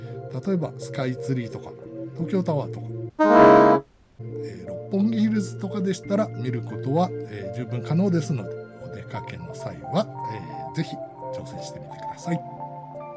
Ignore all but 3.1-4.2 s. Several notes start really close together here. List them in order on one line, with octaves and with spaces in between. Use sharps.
D#4 G#3 A#3 E4 C#3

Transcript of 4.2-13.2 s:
えー、六本木ヒルズとかでしたら見ることは、えー、十分可能ですのでお出かけの際は、えー、ぜひ挑戦してみてください。